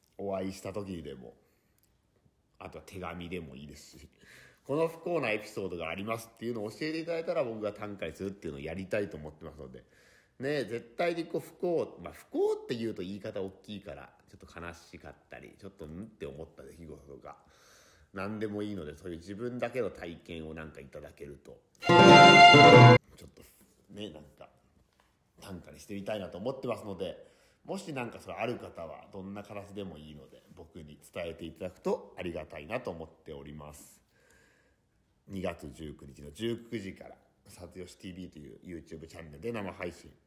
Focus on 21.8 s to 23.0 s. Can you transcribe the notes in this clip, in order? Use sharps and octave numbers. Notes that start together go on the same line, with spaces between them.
F3 F5
G3
D3 F3
D3
E3
B2 D3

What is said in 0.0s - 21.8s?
お会いした時にでもあとは手紙でもいいですしこの不幸なエピソードがありますっていうのを教えていただいたら僕が短歌にするっていうのをやりたいと思ってますので。ね絶対にこう不幸まあ不幸っていうと言い方大きいからちょっと悲しかったりちょっとんって思った出来事とか何でもいいのでそういう自分だけの体験をなんかいただけると